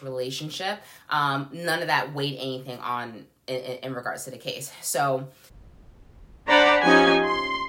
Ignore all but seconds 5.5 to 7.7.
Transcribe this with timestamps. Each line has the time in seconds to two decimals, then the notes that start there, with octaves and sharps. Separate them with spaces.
6.48 D4 C5 D5 F#5 A#5 B5
6.82 F3 C#4 D#4 G4 G#5
7.25 C6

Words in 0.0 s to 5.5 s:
relationship um, none of that weighed anything on in, in regards to the case so